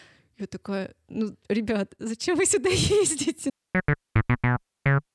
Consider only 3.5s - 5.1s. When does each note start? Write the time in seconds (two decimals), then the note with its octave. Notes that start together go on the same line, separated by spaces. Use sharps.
3.75 F#3
3.88 D3
4.15 A2
4.29 B2
4.44 B2
4.86 C#3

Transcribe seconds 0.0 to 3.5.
Я такая, ну, ребят, зачем вы сюда ездите?